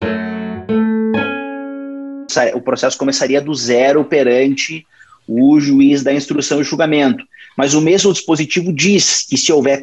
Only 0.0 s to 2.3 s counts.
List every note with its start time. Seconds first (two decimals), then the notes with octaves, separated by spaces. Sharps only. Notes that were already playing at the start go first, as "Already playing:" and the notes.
0.01 F#2 F#3 A3
0.69 A3
1.14 C#4 G#5